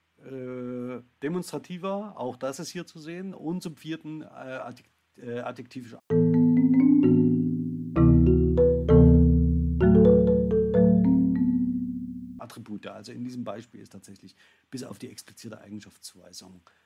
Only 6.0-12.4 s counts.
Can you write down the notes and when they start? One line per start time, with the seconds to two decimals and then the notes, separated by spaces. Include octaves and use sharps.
6.10 A2 E3 B3 A4
6.34 B3
6.57 C4
6.74 C4
6.80 D4
7.03 A2 E3 B3 F#4
7.96 D2 C3 E3 B3 E4
8.27 F#4
8.58 B4
8.89 D2 C3 E3 B3 A4
9.81 A2 F#3 A3 F#4
9.95 A4
10.05 B4
10.27 B4
10.51 A4
10.74 A2 F#3 A3 B4
11.05 C4
11.36 B3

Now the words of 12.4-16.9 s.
Attribute. Also in diesem Beispiel ist tatsächlich bis auf die explizite Eigenschaftszuweisung